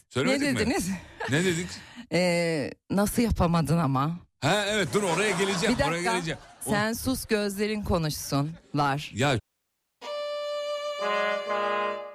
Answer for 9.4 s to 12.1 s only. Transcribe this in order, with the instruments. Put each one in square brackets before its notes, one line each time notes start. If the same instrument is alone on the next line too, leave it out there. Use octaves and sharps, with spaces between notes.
[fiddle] D5
[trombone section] F#3 G#3
A#2 G#3